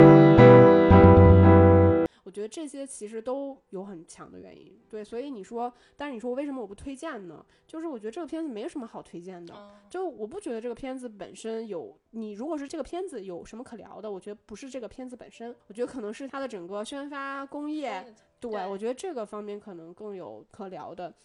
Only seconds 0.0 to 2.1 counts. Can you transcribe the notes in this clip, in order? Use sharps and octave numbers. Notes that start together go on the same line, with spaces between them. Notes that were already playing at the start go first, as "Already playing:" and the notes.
Already playing: D3 E3 G3 B3 E4
B2 E3 G3 B3 E4
F#2 E3 G3 B3 E4
F#2
F#2
E2
F#2
E3 G3 B3 E4